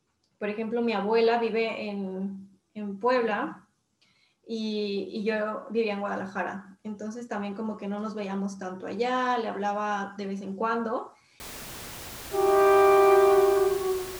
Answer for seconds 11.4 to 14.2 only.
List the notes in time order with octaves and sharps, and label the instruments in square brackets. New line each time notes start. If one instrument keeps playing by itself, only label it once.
[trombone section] D#4 E4 G4 [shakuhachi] F#4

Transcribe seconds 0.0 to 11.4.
Por ejemplo, mi abuela vive en, en Puebla y, y, yo vivía en Guadalajara. entonces también como que no nos veíamos tanto allá, le hablaba de vez en cuando